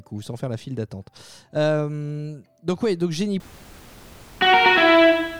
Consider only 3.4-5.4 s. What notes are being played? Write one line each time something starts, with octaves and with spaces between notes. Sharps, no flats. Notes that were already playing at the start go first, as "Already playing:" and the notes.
F#4
A#4
F#4
E4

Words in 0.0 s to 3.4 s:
coup, sans faire la file d'attente. Euh, donc ouais, donc Génie